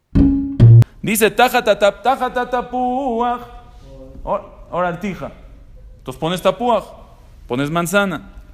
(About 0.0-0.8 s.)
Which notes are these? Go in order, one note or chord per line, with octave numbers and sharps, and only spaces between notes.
C#4 D4
A#2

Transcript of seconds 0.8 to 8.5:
dice tajatatap, tajatatapuaj, ahora antija. Entonces pones tapuaj, pones manzana.